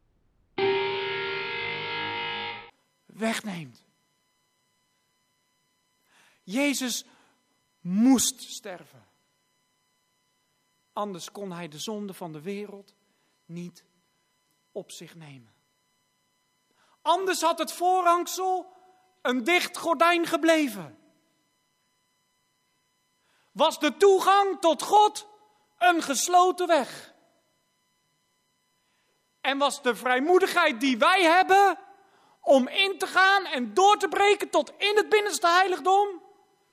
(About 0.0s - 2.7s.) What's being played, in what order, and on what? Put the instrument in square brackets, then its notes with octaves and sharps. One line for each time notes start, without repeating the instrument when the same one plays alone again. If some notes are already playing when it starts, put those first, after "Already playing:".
[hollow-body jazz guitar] G4 [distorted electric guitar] G#4 A#4